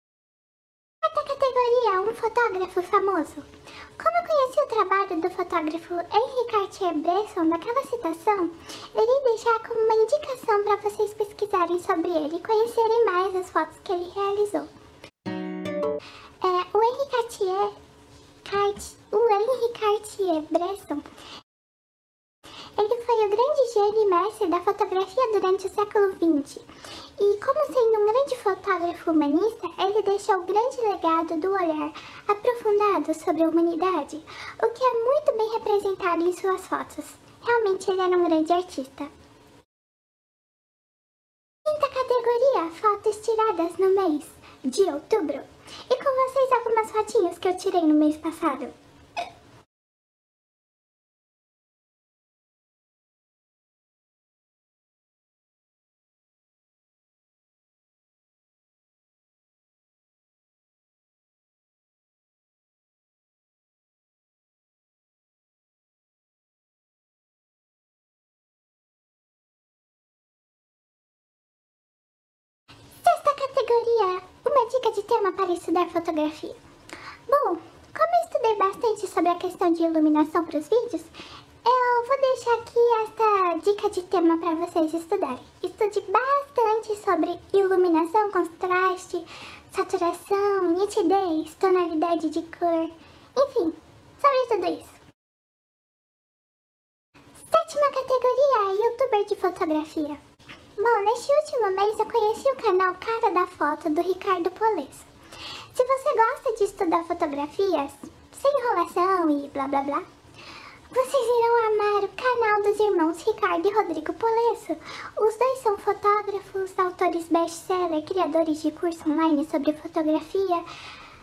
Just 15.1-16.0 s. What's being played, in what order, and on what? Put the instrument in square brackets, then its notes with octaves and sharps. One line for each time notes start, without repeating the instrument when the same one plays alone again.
[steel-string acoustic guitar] F#3 D#4
[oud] D4 [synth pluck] A6 C#7
[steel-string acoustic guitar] F#2 [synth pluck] A4 B5 C#6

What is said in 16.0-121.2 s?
É, o Henri Cartier, Cart, o Henri Cartier-Bresson ele foi o grande gênio e mestre da fotografia durante o século XX. E como sendo um grande fotógrafo humanista, ele deixou um grande legado do olhar aprofundado sobre a humanidade, o que é muito bem representado em suas fotos. Realmente ele era um grande artista. Quinta categoria, fotos tiradas no mês de outubro. E com vocês algumas fotinhas que eu tirei no mês passado. Categoria Uma dica de tema para estudar fotografia. Bom, como eu estudei bastante sobre a questão de iluminação para os vídeos, eu vou deixar aqui esta dica de tema para vocês estudarem. Estude bastante sobre iluminação, contraste, saturação, nitidez, tonalidade de cor, enfim, sobre tudo isso. Sétima categoria, youtuber de fotografia. Bom, neste último mês eu conheci o canal Cara da Foto do Ricardo Polesso. Se você gosta de estudar fotografias, sem enrolação e blá blá blá, vocês irão amar o canal dos irmãos Ricardo e Rodrigo Polesso. Os dois são fotógrafos, autores best-seller, criadores de curso online sobre fotografia,